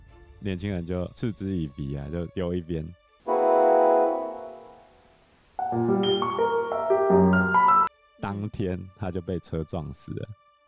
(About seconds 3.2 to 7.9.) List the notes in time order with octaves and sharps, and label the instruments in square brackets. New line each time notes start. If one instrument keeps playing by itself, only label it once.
[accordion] A#3 C4 E4 F#4 G#4 B4
[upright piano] F#5
A#2
G3
G7
C#6
A#4
E5
G4
F#2
F6
B5
E6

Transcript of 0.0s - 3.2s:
年轻人就嗤之以鼻啊，就丢一边。